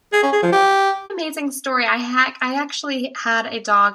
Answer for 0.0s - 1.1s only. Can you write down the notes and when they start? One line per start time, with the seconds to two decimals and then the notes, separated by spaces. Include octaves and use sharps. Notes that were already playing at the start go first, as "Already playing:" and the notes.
0.13 G#4
0.23 C#4
0.33 G#4
0.42 F3
0.52 G4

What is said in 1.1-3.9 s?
amazing story. I had, I actually had a dog